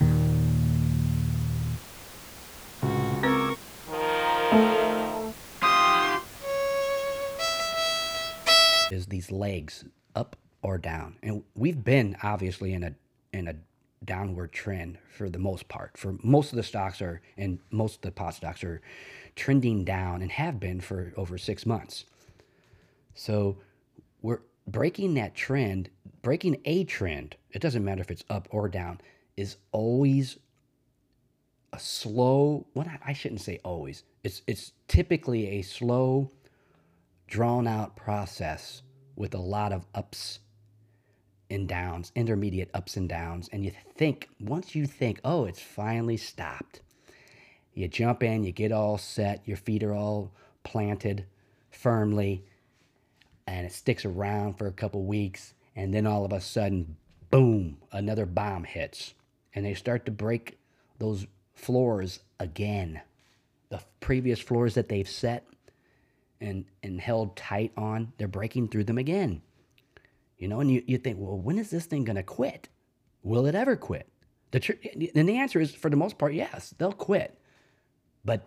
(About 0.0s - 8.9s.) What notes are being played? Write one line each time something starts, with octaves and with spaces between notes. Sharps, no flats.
D#2 A#2 D#3
C#2 A2 C3 F#4
C4 A#4 B4 C#6 D6 E6 G#6
D#3 F3 A#4
A3 A4
F4 G4 C6 D#6
C#5
E5
E5
E5